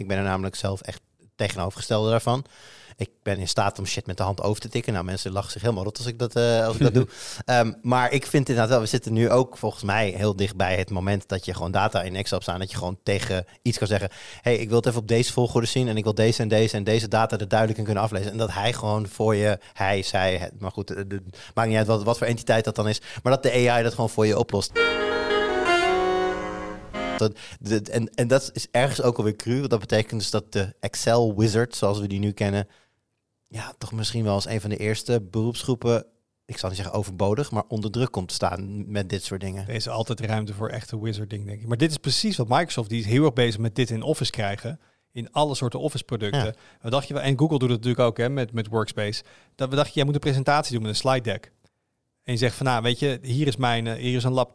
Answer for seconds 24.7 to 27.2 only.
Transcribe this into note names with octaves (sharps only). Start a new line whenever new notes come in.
F2 D#3 G#3 A#4
G#4
A#4
G#4
G#4
F#4
F4
G#2 F#3 F#4
C3 F3 G#3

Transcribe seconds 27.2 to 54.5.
Dat, de, en, en dat is ergens ook alweer cru. Want dat betekent dus dat de Excel wizard, zoals we die nu kennen, ja, toch misschien wel als een van de eerste beroepsgroepen, ik zal niet zeggen overbodig, maar onder druk komt te staan met dit soort dingen. Er is altijd ruimte voor echte wizarding, denk ik. Maar dit is precies wat Microsoft, die is heel erg bezig met dit in Office krijgen. In alle soorten Office producten. Ja. Wat dacht je, wel- en Google doet het natuurlijk ook hè, met, met Workspace. Dat we dachten, jij moet een presentatie doen met een slide deck. En je zegt van, nou weet je, hier is, mijn, eh, hier is een lab